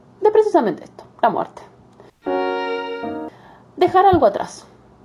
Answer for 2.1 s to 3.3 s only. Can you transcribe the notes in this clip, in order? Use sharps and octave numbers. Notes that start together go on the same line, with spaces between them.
C#4 F#4 A#4
A#3 D#4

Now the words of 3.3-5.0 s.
Dejar algo atrás.